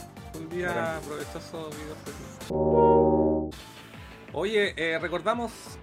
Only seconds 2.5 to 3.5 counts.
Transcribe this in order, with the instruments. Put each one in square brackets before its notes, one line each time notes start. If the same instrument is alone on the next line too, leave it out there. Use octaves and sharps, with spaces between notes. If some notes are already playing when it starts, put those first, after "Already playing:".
Already playing: [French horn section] D#2 D#3 F#3
A#4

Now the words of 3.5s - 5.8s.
Oye, eh, recordamos,